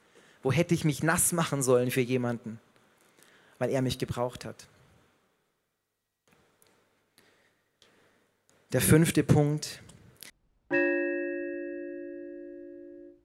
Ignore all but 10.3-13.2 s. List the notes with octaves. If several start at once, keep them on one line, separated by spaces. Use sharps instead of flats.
D4 F4 C#5 G#6 A#6 E7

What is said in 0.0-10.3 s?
Wo hätte ich mich nass machen sollen für jemanden, weil er mich gebraucht hat? Der fünfte Punkt.